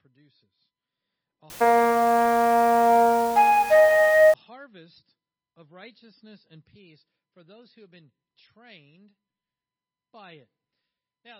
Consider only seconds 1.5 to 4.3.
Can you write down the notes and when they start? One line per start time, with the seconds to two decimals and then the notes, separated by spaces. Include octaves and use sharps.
1.61 A#3
3.36 G#5
3.70 D#5